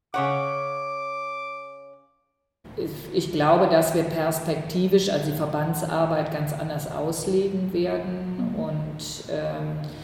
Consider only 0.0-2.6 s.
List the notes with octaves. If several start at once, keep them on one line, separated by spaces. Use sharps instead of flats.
C#3 C#5 F#5 D6